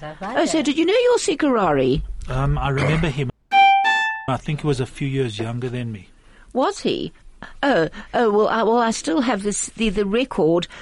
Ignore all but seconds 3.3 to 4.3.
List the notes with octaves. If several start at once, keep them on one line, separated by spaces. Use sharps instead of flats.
G5
A5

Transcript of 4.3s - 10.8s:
I think he was a few years younger than me. Was he? Oh, oh well, I, well, I still have this the, the record